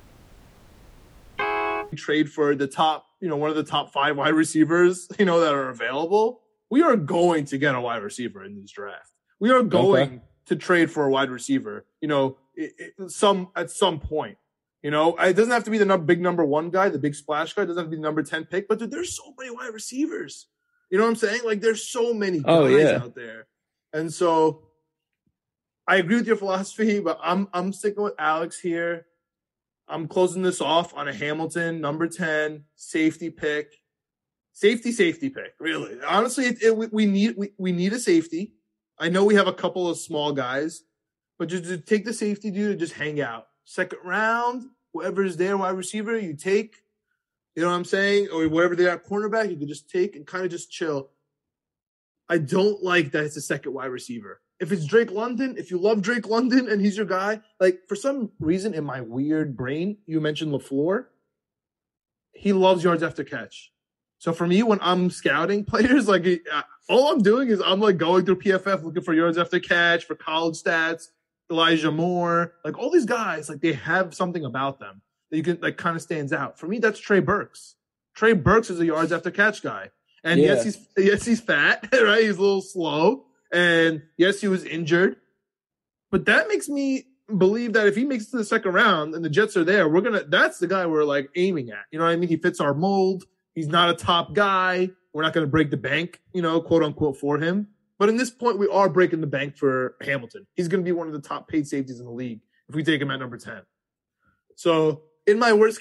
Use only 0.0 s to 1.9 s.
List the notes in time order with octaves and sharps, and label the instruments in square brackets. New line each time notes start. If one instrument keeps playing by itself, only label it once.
[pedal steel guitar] E4 F#4 C5 [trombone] G#4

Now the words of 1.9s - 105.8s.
trade for the top, you know, one of the top five wide receivers, you know, that are available, we are going to get a wide receiver in this draft. We are going okay. to trade for a wide receiver, you know, it, it, some, at some point. You know, it doesn't have to be the number, big number one guy, the big splash guy. It doesn't have to be the number 10 pick, but dude, there's so many wide receivers. You know what I'm saying? Like there's so many oh, guys oh, yeah. out there. And so I agree with your philosophy, but I'm, I'm sticking with Alex here. I'm closing this off on a Hamilton number 10 safety pick. Safety, safety pick. Really. Honestly, it, it, we need, we, we need a safety. I know we have a couple of small guys, but just to take the safety dude and just hang out. Second round, whoever's there, wide receiver, you take. You know what I'm saying? Or wherever they are, cornerback, you can just take and kind of just chill. I don't like that it's a second wide receiver if it's Drake London, if you love Drake London and he's your guy, like for some reason in my weird brain, you mentioned LaFleur. He loves yards after catch. So for me, when I'm scouting players, like uh, all I'm doing is I'm like going through PFF looking for yards after catch, for college stats, Elijah Moore, like all these guys, like they have something about them that you can like kind of stands out. For me, that's Trey Burks. Trey Burks is a yards after catch guy. And yeah. yes, he's, yes, he's fat, right? He's a little slow and yes, he was injured, but that makes me believe that if he makes it to the second round and the Jets are there, we're gonna. That's the guy we're like aiming at. You know what I mean? He fits our mold. He's not a top guy. We're not to break the bank, you know, quote unquote, for him. But in this point, we are breaking the bank for Hamilton. He's to be one of the top paid safeties in the league if we take him at number 10. So in my worst